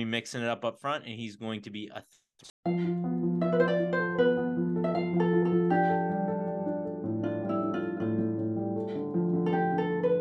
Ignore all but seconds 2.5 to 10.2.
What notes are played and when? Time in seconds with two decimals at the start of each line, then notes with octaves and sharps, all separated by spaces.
2.65 F3 F5
2.85 F4
3.04 B3
3.23 F3
3.41 F4 E5
3.52 B4
3.60 F4 C5
3.68 D5
3.80 F4
3.93 C5
3.99 A4
4.18 B3 B4
4.37 B3
4.57 F3
4.76 A4
4.84 E5
4.94 F3 F5
5.13 F3
5.20 A4
5.33 F4
5.45 A4
5.52 F3
5.70 D4 G4
5.89 A4
6.09 G3
6.28 A4
6.47 G3
6.66 D4
6.85 A4
7.04 A2
7.23 D4 F4
7.43 G3
7.49 E4
7.62 D4
7.74 F4
7.81 A4
8.00 A2 F4
8.18 A2
8.38 A2
8.57 G3
8.76 A3
8.95 D3
9.14 F3
9.33 D3
9.46 A4
9.52 D3 G4
9.72 D3
9.78 A4
9.90 A3
10.03 B4